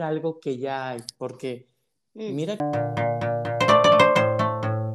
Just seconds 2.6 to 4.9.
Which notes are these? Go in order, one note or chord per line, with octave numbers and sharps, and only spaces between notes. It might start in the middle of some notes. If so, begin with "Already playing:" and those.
Already playing: D3
A#2
A#2
A#2
A#2
C5
A3 D5
D5
A3
C5
A2 C5
A3
A2